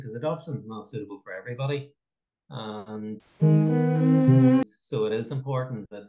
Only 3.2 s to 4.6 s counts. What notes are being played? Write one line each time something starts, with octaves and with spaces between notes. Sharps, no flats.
D#3 G#3
B3
C4
C3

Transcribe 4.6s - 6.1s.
so it is important that